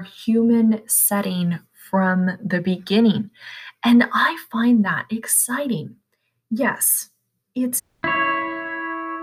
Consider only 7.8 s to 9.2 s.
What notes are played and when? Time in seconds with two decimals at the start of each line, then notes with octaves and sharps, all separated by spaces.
8.04 E4 C#5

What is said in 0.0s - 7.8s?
human setting from the beginning. And I find that exciting. Yes, it's